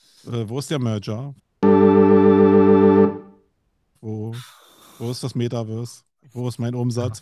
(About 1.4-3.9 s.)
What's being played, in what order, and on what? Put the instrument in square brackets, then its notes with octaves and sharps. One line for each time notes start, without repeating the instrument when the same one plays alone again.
[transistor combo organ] G2 G3 D4 A4